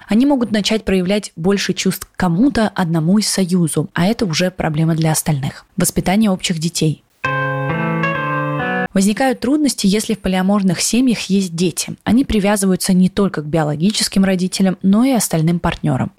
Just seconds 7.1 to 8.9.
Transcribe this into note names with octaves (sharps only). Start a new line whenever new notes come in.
C#3 C5
E3 A3
C#5
D3 C5
F#3 B3